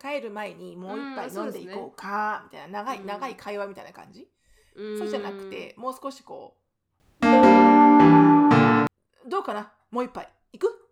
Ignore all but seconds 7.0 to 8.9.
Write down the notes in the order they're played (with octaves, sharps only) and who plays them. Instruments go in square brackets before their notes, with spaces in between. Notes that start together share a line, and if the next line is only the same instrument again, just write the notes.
[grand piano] A#3 [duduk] D4
[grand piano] C4
G3 A#3
E3 G3
A#2 D3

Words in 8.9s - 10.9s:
うどうかな？もう一杯行く？